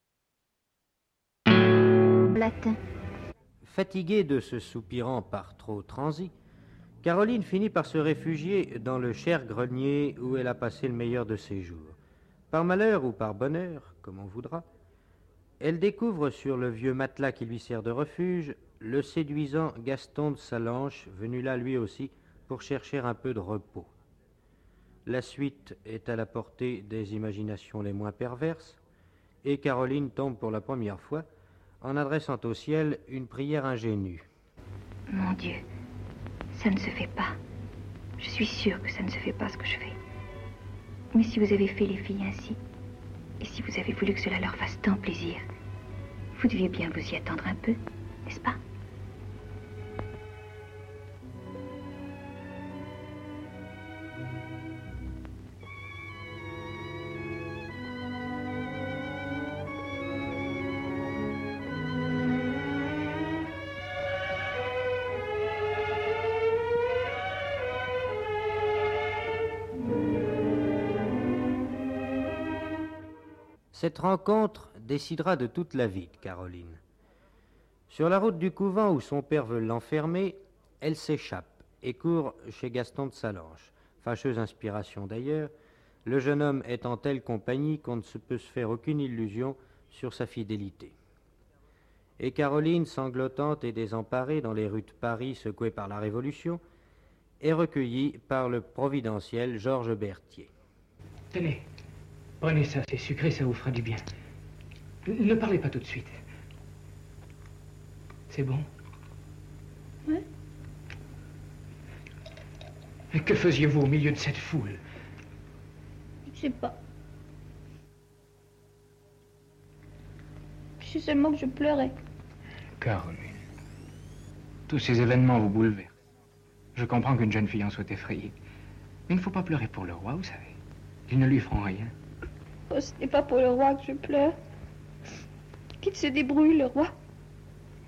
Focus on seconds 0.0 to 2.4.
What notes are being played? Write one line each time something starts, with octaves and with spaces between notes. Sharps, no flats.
A2 F#3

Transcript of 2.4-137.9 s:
latin. Fatiguée de ce soupirant par trop transi, Caroline finit par se réfugier dans le cher grenier où elle a passé le meilleur de ses jours. Par malheur ou par bonheur, comme on voudra, elle découvre sur le vieux matelas qui lui sert de refuge le séduisant Gaston de Salanche, venu là lui aussi pour chercher un peu de repos. La suite est à la portée des imaginations les moins perverses, et Caroline tombe pour la première fois en adressant au ciel une prière ingénue. Mon Dieu, ça ne se fait pas. Je suis sûre que ça ne se fait pas ce que je fais. Mais si vous avez fait les filles ainsi, et si vous avez voulu que cela leur fasse tant plaisir, vous deviez bien vous y attendre un peu, n'est-ce pas? Cette rencontre décidera de toute la vie de Caroline. Sur la route du couvent où son père veut l'enfermer, elle s'échappe et court chez Gaston de Salanche. Fâcheuse inspiration d'ailleurs, le jeune homme est en telle compagnie qu'on ne peut se faire aucune illusion sur sa fidélité. Et Caroline, sanglotante et désemparée dans les rues de Paris secouées par la Révolution, est recueillie par le providentiel Georges Berthier. Tenez, Prenez ça, c'est sucré, ça vous fera du bien. Ne parlez pas tout de suite. C'est bon Oui. Et que faisiez-vous au milieu de cette foule? Je sais pas. Je sais seulement que je pleurais. Caroline, tous ces événements vous bouleversent. Je comprends qu'une jeune fille en soit effrayée. Mais il ne faut pas pleurer pour le roi, vous savez. Ils ne lui feront rien. Ce n'est pas pour le roi que je pleure. Qu'il se débrouille, le roi?